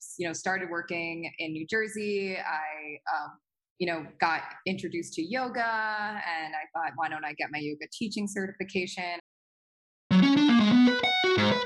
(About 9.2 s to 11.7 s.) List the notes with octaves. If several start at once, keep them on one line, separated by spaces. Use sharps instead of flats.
F#3
C#4
D4
A#3
G#3
B3
B4
F#5
F#4
G#2
B4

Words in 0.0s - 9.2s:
you know started working in New Jersey. I um, you know got introduced to yoga, and I thought, why don't I get my yoga teaching certification?